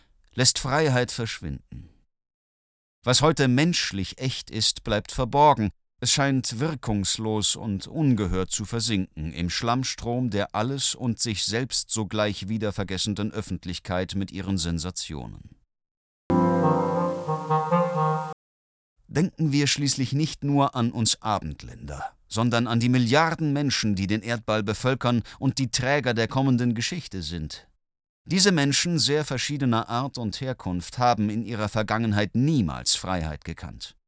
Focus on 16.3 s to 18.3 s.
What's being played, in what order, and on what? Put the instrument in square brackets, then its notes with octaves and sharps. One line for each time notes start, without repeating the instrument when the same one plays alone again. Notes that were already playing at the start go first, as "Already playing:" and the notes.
Already playing: [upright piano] G2 F3 C4
[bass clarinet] D#3
F3
D#3
D#3
F3
D#3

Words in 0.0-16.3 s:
lässt Freiheit verschwinden. Was heute menschlich echt ist, bleibt verborgen, es scheint wirkungslos und ungehört zu versinken im Schlammstrom der alles und sich selbst sogleich wieder vergessenden Öffentlichkeit mit ihren Sensationen.